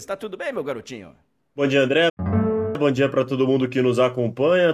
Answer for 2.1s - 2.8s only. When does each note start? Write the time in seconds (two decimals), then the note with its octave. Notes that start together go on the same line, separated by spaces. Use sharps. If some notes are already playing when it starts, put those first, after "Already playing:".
2.19 F#2
2.26 G2
2.33 A3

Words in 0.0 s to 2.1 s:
Tá tudo bem, meu garotinho? Bom dia, André.